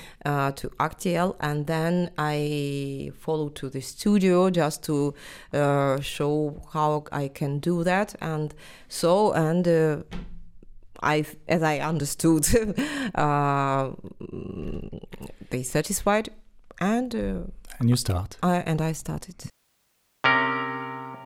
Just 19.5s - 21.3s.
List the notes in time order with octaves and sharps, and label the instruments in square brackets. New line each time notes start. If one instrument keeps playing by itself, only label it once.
[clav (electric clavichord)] C3 C#4 A#4